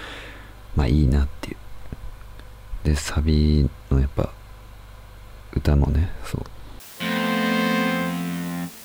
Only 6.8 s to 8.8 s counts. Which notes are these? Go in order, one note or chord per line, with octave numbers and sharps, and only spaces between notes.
F2 A3 B3 C5